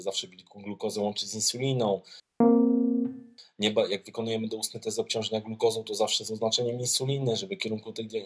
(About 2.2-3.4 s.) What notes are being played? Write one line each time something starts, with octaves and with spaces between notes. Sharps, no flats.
A#3 C4